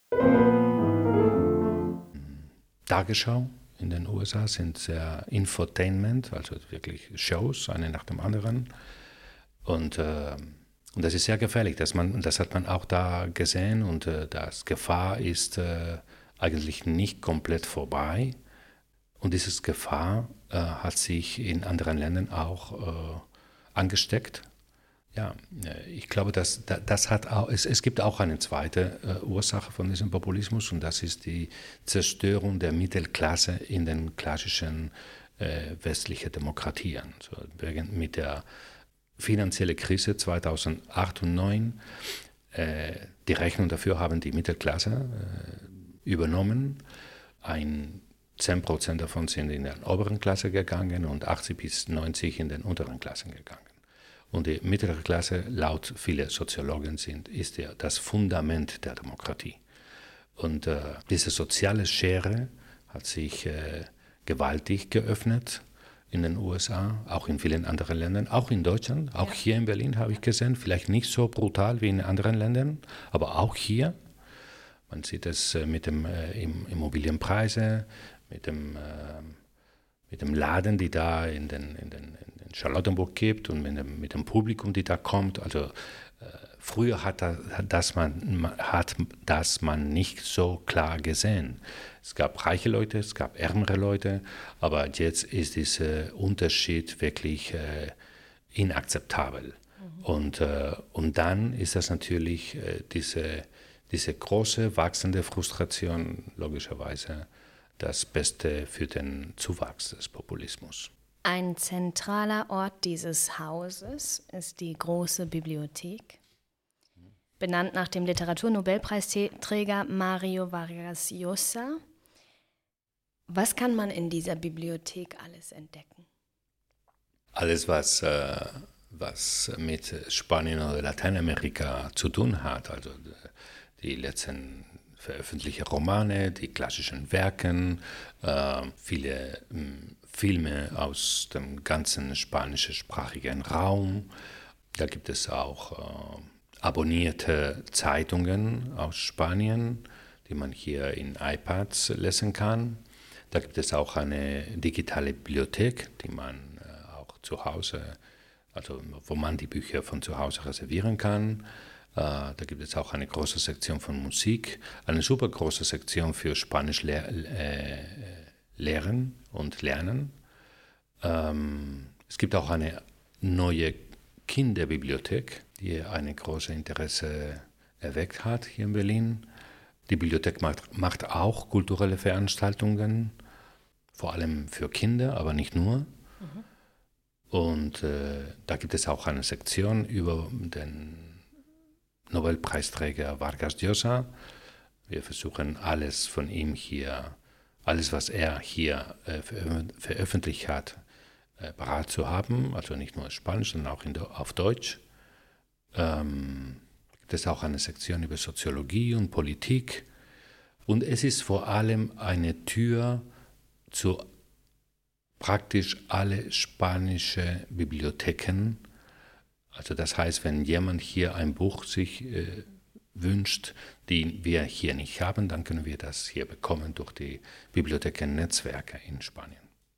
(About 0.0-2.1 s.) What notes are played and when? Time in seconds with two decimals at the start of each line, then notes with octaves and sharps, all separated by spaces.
0.12 B4
0.20 A#2 F3 C4 C5
0.34 B3 B4
0.77 G#2 E3
1.05 A#3 A#4
1.14 G#4
1.19 A3 A4
1.33 F2 D3 F3
1.61 A3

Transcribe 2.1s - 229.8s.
Tagesschau in den USA sind sehr Infotainment, also wirklich Shows, eine nach dem anderen. Und, und das ist sehr gefährlich. Dass man, das hat man auch da gesehen und äh, das Gefahr ist eigentlich nicht komplett vorbei. Und diese Gefahr äh, hat sich in anderen Ländern auch äh, angesteckt. Ja, äh, ich glaube, dass, das hat auch, es, es gibt auch eine zweite äh, Ursache von diesem Populismus und das ist die Zerstörung der Mittelklasse in den klassischen äh, westlichen Demokratien. So, mit der finanziellen Krise 2008 und 2009, äh, die Rechnung dafür haben die Mittelklasse übernommen. Ein 10 Prozent davon sind in der oberen Klasse gegangen und 80 bis 90 in den unteren Klassen gegangen. Und die mittlere Klasse, laut vieler Soziologen, sind, ist ja das Fundament der Demokratie. Und äh, diese soziale Schere hat sich äh, gewaltig geöffnet in den USA, auch in vielen anderen Ländern, auch in Deutschland, auch ja. hier in Berlin habe ich gesehen, vielleicht nicht so brutal wie in anderen Ländern, aber auch hier. Man sieht es äh, mit den äh, Immobilienpreisen, mit dem, äh, mit dem Laden, die da in den, in den, in Charlottenburg gibt und mit dem, mit dem Publikum, die da kommt. Also äh, früher hat das, man, hat das man nicht so klar gesehen. Es gab reiche Leute, es gab ärmere Leute, aber jetzt ist dieser Unterschied wirklich äh, inakzeptabel. Mhm. Und, äh, und dann ist das natürlich äh, diese, diese große, wachsende Frustration, logischerweise, das Beste für den Zuwachs des Populismus. Ein zentraler Ort dieses Hauses ist die große Bibliothek, benannt nach dem Literaturnobelpreisträger Mario Vargas Llosa. Was kann man in dieser Bibliothek alles entdecken? Alles, was, äh, was mit Spanien oder Lateinamerika zu tun hat, also die letzten veröffentlichte Romane, die klassischen Werken, äh, viele äh, Filme aus dem ganzen spanischsprachigen Raum. Da gibt es auch äh, abonnierte Zeitungen aus Spanien, die man hier in iPads lesen kann. Da gibt es auch eine digitale Bibliothek, die man äh, auch zu Hause, also wo man die Bücher von zu Hause reservieren kann. Äh, da gibt es auch eine große Sektion von Musik, eine super große Sektion für Spanisch äh, lehren und lernen. Ähm, es gibt auch eine neue Kinderbibliothek, die ein großes Interesse erweckt hat hier in Berlin. Die Bibliothek macht, macht auch kulturelle Veranstaltungen, vor allem für Kinder, aber nicht nur. Mhm. Und äh, da gibt es auch eine Sektion über den Nobelpreisträger Vargas Llosa. Wir versuchen alles von ihm hier, alles was er hier äh, veröffentlicht hat, äh, parat zu haben. Also nicht nur Spanisch, sondern auch in, auf Deutsch. Ähm, gibt es auch eine Sektion über Soziologie und Politik. Und es ist vor allem eine Tür zu praktisch alle spanische Bibliotheken. Also das heißt, wenn jemand hier ein Buch sich äh, wünscht, die wir hier nicht haben, dann können wir das hier bekommen durch die Bibliothekennetzwerke in Spanien.